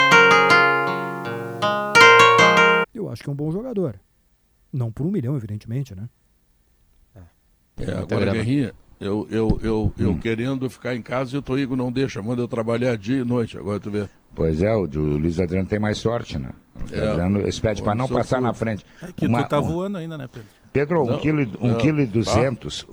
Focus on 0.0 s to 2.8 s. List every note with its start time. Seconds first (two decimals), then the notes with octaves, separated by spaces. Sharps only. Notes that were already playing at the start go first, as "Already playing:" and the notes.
Already playing: C#3 C5
0.11 F#3 A#4
0.31 G#4
0.49 C#3 F4
0.87 F#3
1.25 A#2
1.62 G#3
1.95 A#4
2.00 A#2 C5
2.19 C#5
2.38 F3 G#3 C5
2.57 A#4